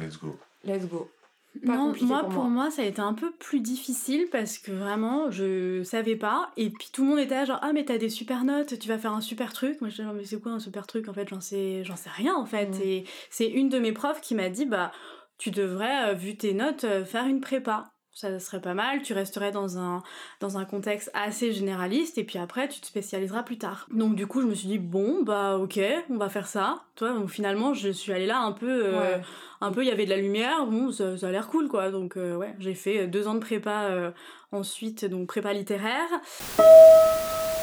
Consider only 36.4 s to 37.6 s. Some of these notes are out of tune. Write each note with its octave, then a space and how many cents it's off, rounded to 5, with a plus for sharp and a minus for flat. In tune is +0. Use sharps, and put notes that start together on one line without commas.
E5 -40